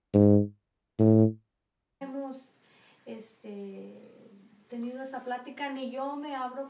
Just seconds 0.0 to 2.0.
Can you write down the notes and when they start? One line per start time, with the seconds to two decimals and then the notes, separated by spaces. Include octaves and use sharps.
0.14 G#2
0.99 A2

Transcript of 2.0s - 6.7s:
hemos este, tenido esa plática, ni yo me abro